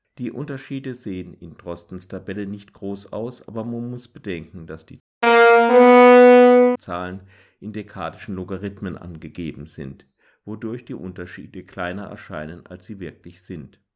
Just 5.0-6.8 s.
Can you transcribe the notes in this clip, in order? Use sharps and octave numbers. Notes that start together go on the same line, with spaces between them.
A#3
B3